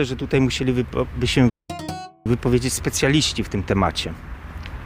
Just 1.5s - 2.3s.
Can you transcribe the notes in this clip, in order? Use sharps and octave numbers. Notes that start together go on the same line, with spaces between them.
F4
D#4
F#4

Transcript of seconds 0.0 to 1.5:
że tutaj musieliby się